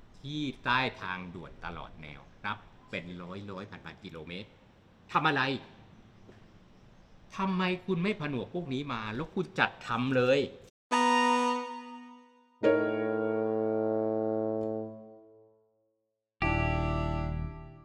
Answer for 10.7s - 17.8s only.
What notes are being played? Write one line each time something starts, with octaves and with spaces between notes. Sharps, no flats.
B3 A#5
A2 D#4 A#4 C#5
D#1 D4 E4 G4